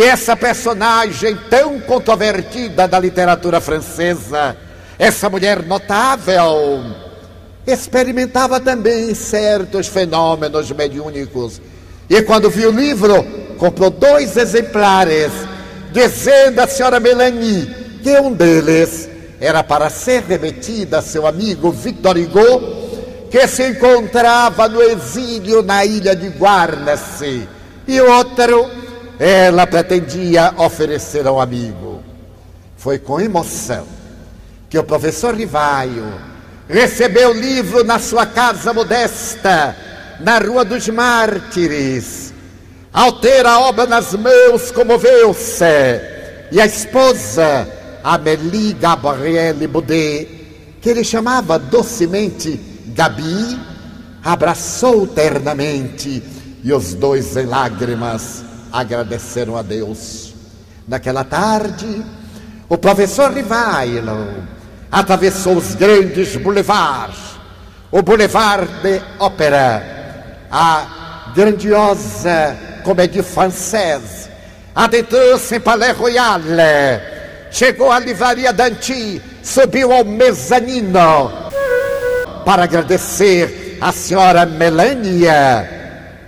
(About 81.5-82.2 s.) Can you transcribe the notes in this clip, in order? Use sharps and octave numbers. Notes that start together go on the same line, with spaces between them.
C#5
B4
C#5
B4